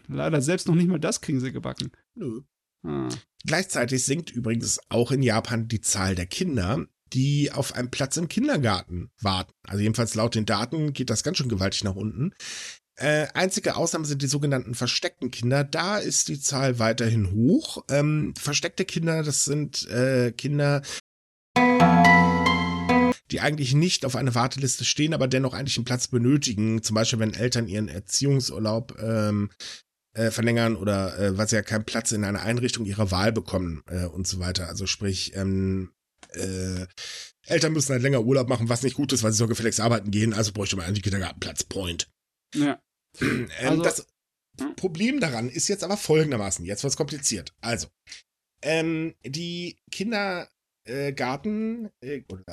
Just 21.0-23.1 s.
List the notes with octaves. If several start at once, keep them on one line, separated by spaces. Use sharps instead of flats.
B3
F2
B5
C6
B3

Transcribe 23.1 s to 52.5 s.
die eigentlich nicht auf eine Warteliste stehen, aber dennoch eigentlich einen Platz benötigen. Zum Beispiel, wenn Eltern ihren Erziehungsurlaub ähm, äh, verlängern oder äh, weil sie ja keinen Platz in einer Einrichtung ihrer Wahl bekommen äh, und so weiter. Also sprich, ähm, äh, Eltern müssen halt länger Urlaub machen, was nicht gut ist, weil sie so gefälligst arbeiten gehen, also bräuchte man einen Kindergartenplatz. Point. Ja. Ähm, Also- das Problem daran ist jetzt aber folgendermaßen, jetzt wird's kompliziert. Also, ähm, die Kindergarten, äh,